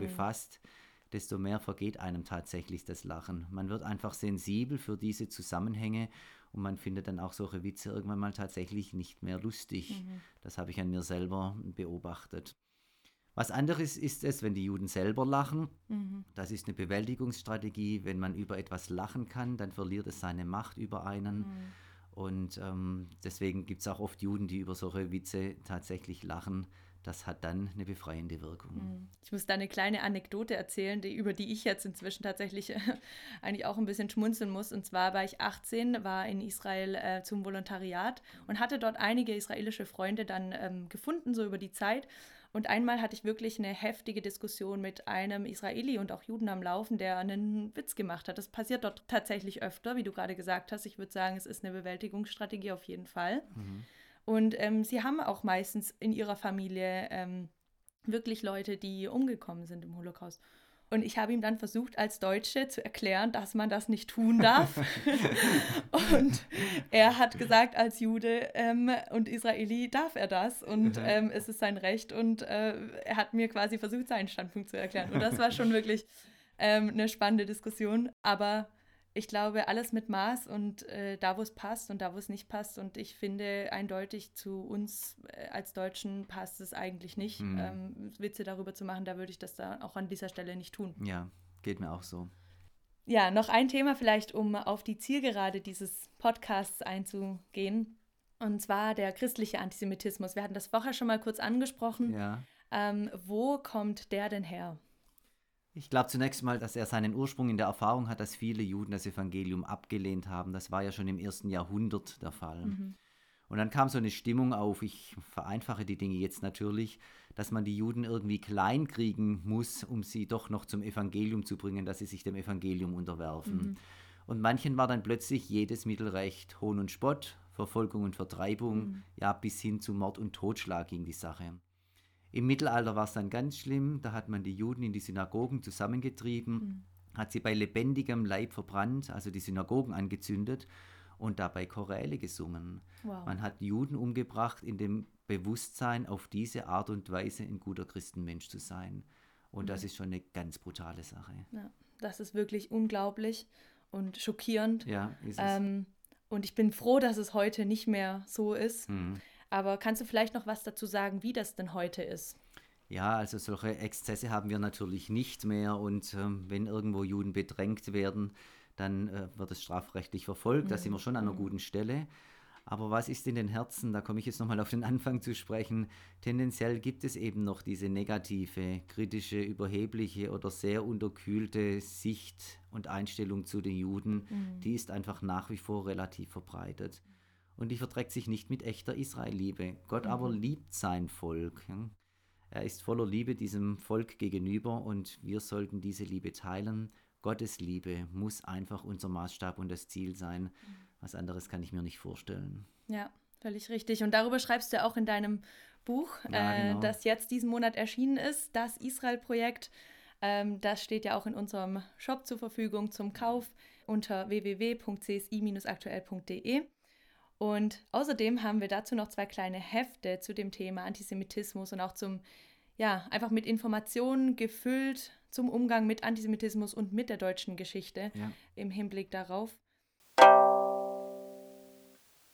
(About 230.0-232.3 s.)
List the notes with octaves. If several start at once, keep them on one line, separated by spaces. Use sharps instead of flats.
C3 G3